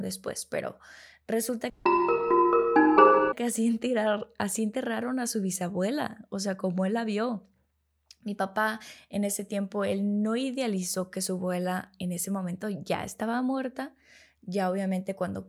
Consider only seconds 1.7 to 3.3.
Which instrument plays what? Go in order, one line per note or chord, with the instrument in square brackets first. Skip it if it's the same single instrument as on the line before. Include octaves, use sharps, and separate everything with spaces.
[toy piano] F4 A#5
A#4
F4
A#4
D#4 G#5
G#4 C5 A#5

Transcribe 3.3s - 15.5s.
que así, así enterraron a su bisabuela, o sea, como él la vio. Mi papá en ese tiempo, él no idealizó que su abuela en ese momento ya estaba muerta. Ya obviamente cuando